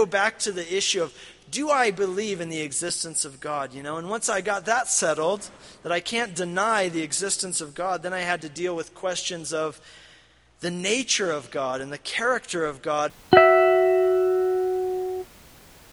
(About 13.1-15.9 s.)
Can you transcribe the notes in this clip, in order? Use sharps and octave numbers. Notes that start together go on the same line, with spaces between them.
F#4 E5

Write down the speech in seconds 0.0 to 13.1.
back to the issue of do I believe in the existence of God? You know, and once I got that settled, that I can't deny the existence of God, then I had to deal with questions of the nature of God and the character of God.